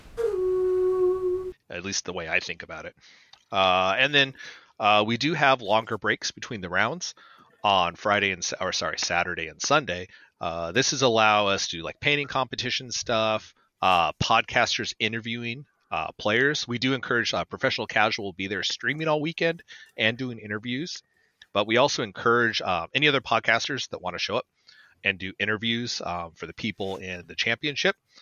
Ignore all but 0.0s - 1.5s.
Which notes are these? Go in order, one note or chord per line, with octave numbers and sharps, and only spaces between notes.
A#4
G#4
F#4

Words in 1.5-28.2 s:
at least the way I think about it. Uh, and then uh, we do have longer breaks between the rounds on Friday and or sorry Saturday and Sunday. Uh, this is allow us to do like painting competition stuff, uh, podcasters interviewing uh, players. We do encourage uh, professional casual will be there streaming all weekend and doing interviews, but we also encourage uh, any other podcasters that want to show up and do interviews um, for the people in the championship